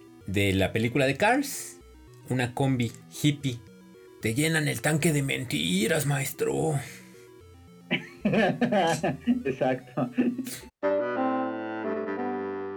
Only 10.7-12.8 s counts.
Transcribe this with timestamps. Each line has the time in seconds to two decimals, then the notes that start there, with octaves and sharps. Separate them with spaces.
10.83 G2 D4
11.00 B2
11.16 A2 C4
11.84 G2 A3
11.95 G2
12.06 G2
12.17 G2 B3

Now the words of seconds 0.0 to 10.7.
de la película de Cars. Una combi hippie. Te llenan el tanque de mentiras, maestro. Exacto.